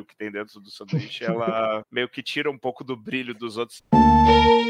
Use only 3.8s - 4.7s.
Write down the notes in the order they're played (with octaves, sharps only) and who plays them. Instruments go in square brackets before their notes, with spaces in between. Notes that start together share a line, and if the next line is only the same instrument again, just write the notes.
[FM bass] D2 [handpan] A#3 [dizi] A5
[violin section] A#4